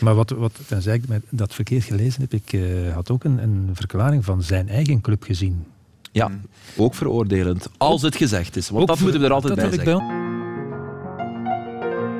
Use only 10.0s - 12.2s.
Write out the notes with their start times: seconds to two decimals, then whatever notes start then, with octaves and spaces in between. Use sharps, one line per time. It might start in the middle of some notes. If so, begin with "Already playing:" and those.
Already playing: A#2 G#5
10.09 F3
10.25 A#2
10.40 A#2
10.56 C#3
10.72 F#2
10.87 F#2
11.04 F#3
11.19 A#2 F5
11.35 A#2
11.46 F#5
11.50 A#2 F5
11.66 A#3
11.81 F3 A#4
11.91 C5
11.97 A#2 A#4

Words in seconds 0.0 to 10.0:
Maar wat, wat tenzij ik met dat verkeerd gelezen heb, ik eh, had ook een, een verklaring van zijn eigen club gezien. Ja, ook veroordelend. Als het gezegd is. Want Ook dat moeten we er altijd dat bij heb ik zeggen.